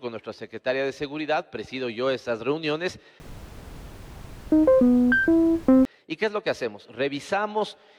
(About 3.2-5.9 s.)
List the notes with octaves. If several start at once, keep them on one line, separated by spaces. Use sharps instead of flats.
D#4
C5
B3
G6
E4
C4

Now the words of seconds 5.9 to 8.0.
¿Y qué es lo que hacemos? Revisamos